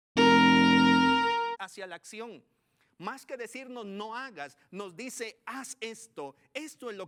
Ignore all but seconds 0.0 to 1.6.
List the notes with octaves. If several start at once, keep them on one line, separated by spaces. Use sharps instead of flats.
F1 A#4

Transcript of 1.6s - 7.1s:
hacia la acción. Más que decirnos no hagas, nos dice haz esto, esto es lo